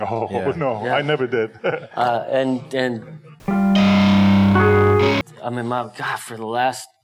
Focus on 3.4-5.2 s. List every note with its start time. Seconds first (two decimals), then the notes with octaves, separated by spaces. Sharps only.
3.48 G3 F4
3.76 G2 D#5
4.55 F#4 G#4
5.01 G#2 C#4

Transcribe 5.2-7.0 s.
I mean, my God, for the last